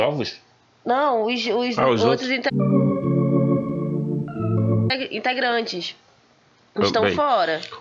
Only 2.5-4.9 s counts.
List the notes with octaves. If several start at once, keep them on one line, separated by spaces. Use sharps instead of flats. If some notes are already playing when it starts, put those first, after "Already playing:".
Already playing: C#3 G3 A#3
D5
C#4 C#5
C#3 F3 A3
D3 F3 A3
F5
A2 F3 A3 E4 E5
C#4 C#5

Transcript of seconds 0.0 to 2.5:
novos? Não, os, os, ah, os outros, outros